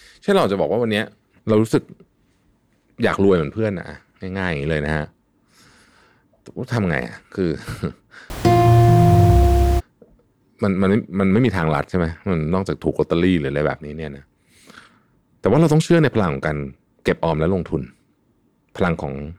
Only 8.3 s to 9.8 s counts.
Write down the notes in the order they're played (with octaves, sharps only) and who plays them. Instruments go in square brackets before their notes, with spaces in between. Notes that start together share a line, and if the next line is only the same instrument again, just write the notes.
[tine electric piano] A#2 [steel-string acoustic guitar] F4
[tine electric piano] A#2
E3
G2
C2
C2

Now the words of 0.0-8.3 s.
เช่นเราจะบอกว่าวันนี้เรารู้สึกอยากรวยเหมือนเพื่อนนะง่ายๆอย่างนี้เลยนะฮะทำไงอะคือ